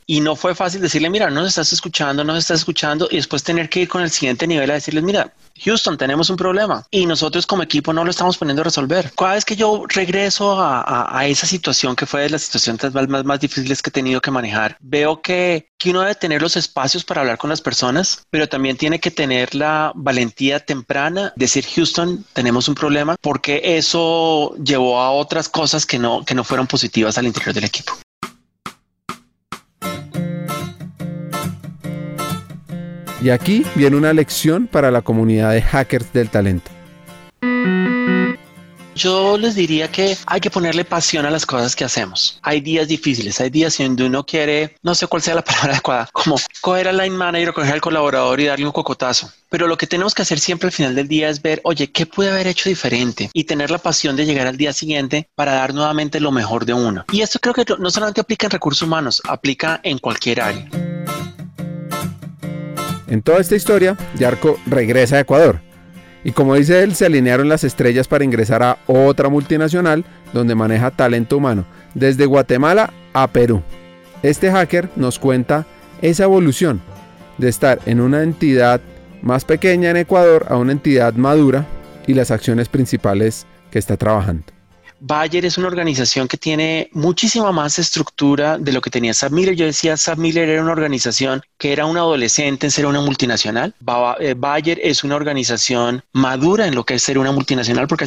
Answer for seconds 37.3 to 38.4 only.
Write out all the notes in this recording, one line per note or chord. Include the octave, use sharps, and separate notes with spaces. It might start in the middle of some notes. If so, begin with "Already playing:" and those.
B3
F#3
B3
F#3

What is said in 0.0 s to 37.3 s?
Y no fue fácil decirle, mira, no nos estás escuchando, no nos estás escuchando, y después tener que ir con el siguiente nivel a decirles, mira, Houston, tenemos un problema y nosotros como equipo no lo estamos poniendo a resolver. Cada vez que yo regreso a, esa situación que fue de las situaciones más, más, difíciles que he tenido que manejar, veo que, uno debe tener los espacios para hablar con las personas, pero también tiene que tener la valentía temprana, decir Houston, tenemos un problema, porque eso llevó a otras cosas que no, que no fueron positivas al interior del equipo. Y aquí viene una lección para la comunidad de hackers del talento.